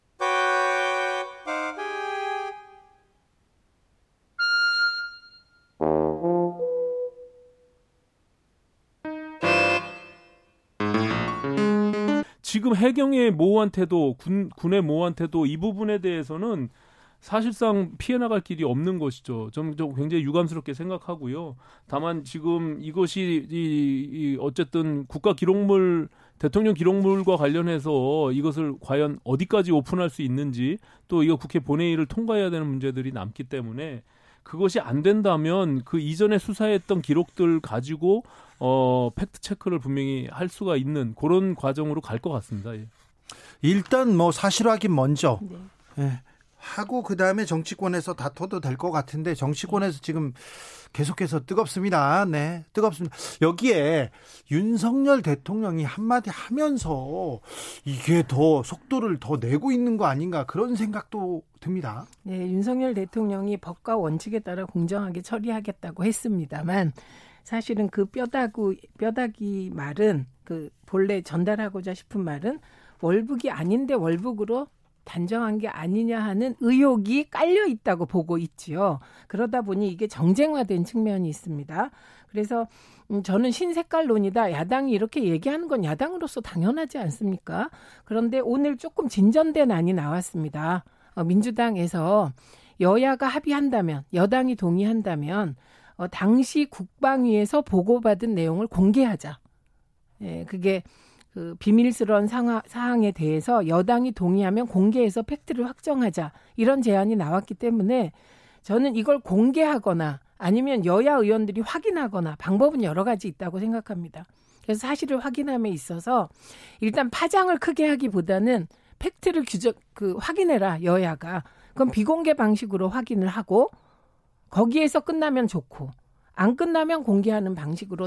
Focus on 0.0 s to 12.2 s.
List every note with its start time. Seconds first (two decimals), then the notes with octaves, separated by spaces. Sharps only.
0.21 F#4 B4 C#5 G5 D6 G6
1.47 D#4 C5 F5 F#5 D6
1.78 G4 G#4 G5 G#5
4.38 F6
5.81 D#2
6.22 F3
6.60 B4
9.05 D#4
9.43 G2 E3 F4 B4 C5 D5 E7
10.80 G#2
10.94 A2
11.10 A#1
11.28 C#6
11.44 C#3
11.57 G#3
11.93 G#3
12.08 D4